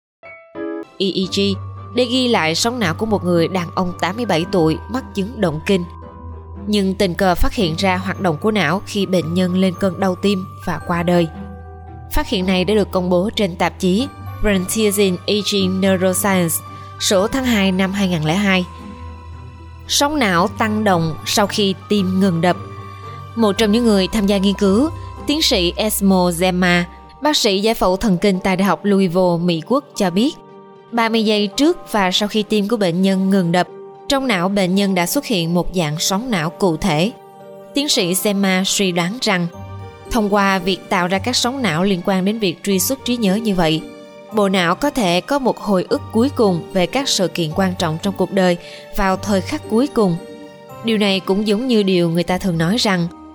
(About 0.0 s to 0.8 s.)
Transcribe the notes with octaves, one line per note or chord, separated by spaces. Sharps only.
E5 C#7
C#4 E4 G#4 D5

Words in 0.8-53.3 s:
EEG để ghi lại sóng não của một người đàn ông 87 tuổi mắc chứng động kinh– nhưng tình cờ phát hiện ra hoạt động của não khi bệnh nhân lên cơn đau tim và qua đời. Phát hiện này đã được công bố trên tạp chí Frontiers in Aging Neuroscience số tháng 2 năm 2002. Sóng não tăng động sau khi tim ngừng đập. Một trong những người tham gia nghiên cứu, tiến sĩ Esmo Zema, bác sĩ giải phẫu thần kinh tại Đại học Louisville, Mỹ Quốc cho biết, 30 giây trước và sau khi tim của bệnh nhân ngừng đập, trong não bệnh nhân đã xuất hiện một dạng sóng não cụ thể. Tiến sĩ Sema suy đoán rằng, thông qua việc tạo ra các sóng não liên quan đến việc truy xuất trí nhớ như vậy, bộ não có thể có một hồi ức cuối cùng về các sự kiện quan trọng trong cuộc đời vào thời khắc cuối cùng. Điều này cũng giống như điều người ta thường nói rằng,